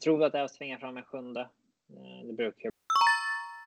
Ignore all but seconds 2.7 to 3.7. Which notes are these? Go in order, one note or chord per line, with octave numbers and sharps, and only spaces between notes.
E6
C#6
A#5
A6